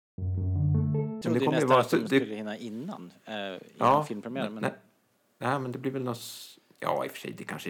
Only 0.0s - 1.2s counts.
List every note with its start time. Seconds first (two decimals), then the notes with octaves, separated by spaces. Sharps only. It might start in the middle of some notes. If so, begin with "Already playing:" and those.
0.18 F#2
0.37 F#2
0.56 D3
0.75 A3
0.95 A4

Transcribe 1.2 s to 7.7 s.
trodde ju nästan vara att de det- skulle hinna innan, eh, innan filmpremiären. Men, nej, nej, men det blir väl något... Ja, i och för sig, det kanske